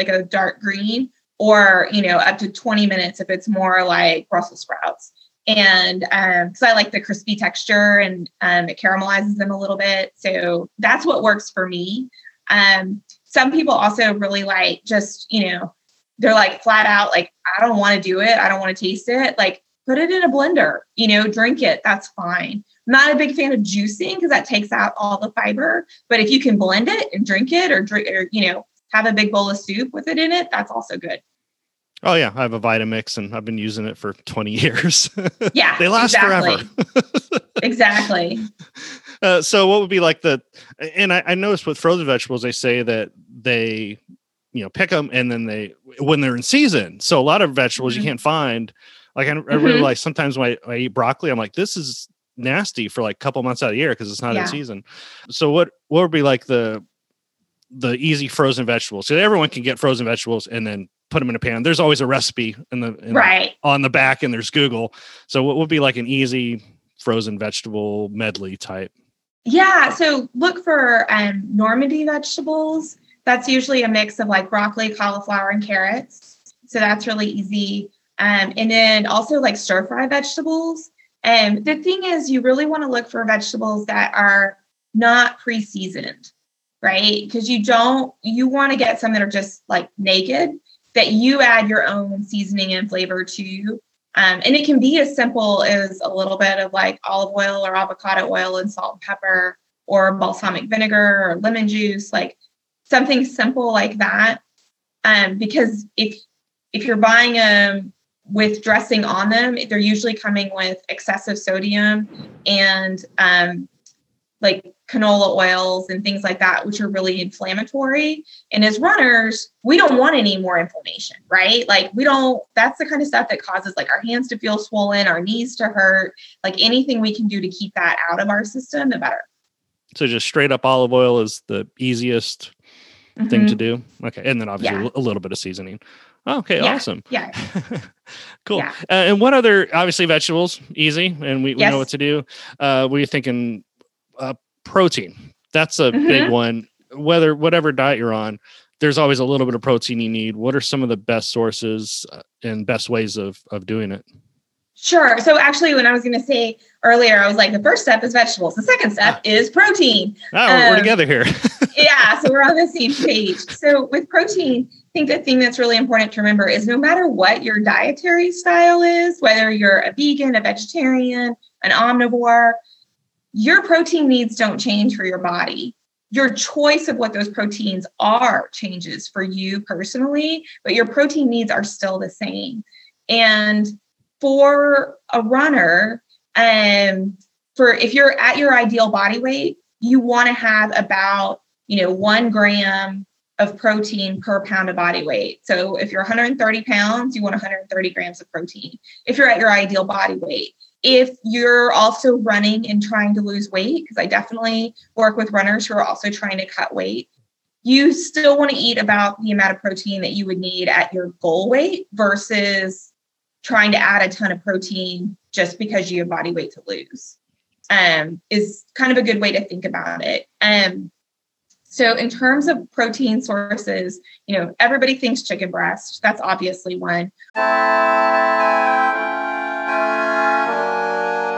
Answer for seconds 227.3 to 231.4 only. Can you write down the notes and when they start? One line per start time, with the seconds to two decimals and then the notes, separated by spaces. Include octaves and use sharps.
227.36 A3 C4 E4 A5
228.13 A5
228.39 G#5
228.65 G5
228.91 A3 C#4 F4
229.68 G#5
230.45 F#3 A#3 D4